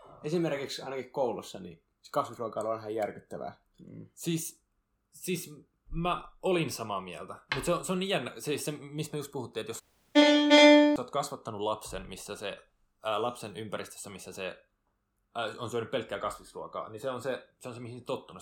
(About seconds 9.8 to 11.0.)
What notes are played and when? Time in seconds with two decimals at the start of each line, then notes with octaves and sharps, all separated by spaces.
10.15 D4
10.50 D4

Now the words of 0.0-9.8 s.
esimerkiksi ainakin koulussa, niin se kasvisruokailu on ihan järkyttävää. Siis, siis mä olin samaa mieltä. Mutta se on, se on niin jännä, siis se, mistä me just puhuttiin, että jos